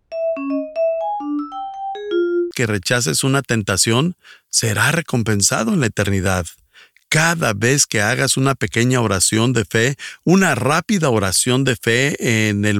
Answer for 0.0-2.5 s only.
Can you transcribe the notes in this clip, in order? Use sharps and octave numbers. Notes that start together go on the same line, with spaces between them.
E5
C#4
D#5
E5
G#5
D4
E6
G5
G5
G#4
F4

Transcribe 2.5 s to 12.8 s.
que rechaces una tentación, será recompensado en la eternidad. Cada vez que hagas una pequeña oración de fe, una rápida oración de fe en el